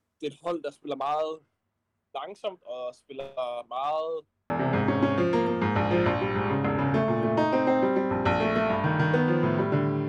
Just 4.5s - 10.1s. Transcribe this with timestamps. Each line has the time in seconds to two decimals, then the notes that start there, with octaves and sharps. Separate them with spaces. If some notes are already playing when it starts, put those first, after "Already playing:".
Already playing: E1 E2
4.59 C3
4.73 G#2
4.88 C#4
5.02 C#4
5.18 F3
5.33 A#3
5.47 A#3
5.62 G#2
5.76 A#1
5.91 F3
6.06 A#1
6.21 G3
6.35 G#2
6.50 C#3
6.64 E1
6.79 C#3
6.94 A3
7.08 A#2
7.23 A3
7.37 D#4
7.53 C4
7.67 C4
7.82 G3
7.96 G3
8.10 A#1
8.25 A#1
8.40 A3
8.55 A3
8.69 G2
8.84 D#3
8.99 D#3
9.13 B3
9.28 F3
9.43 A2
9.58 G3
9.72 D3